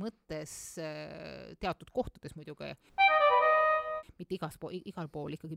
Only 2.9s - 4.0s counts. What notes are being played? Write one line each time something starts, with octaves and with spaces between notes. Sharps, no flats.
G5
D#5
D5
B4
D#5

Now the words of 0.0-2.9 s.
mõttes teatud kohtades muidugi,